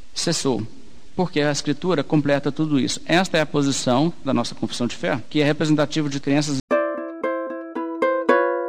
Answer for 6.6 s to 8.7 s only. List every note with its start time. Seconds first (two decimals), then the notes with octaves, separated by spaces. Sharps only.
6.71 E4 C5 D5
6.97 E4
7.23 E4 C5
7.50 E4
7.75 E4 B4
8.02 B4 C5
8.29 F4 B4 C#5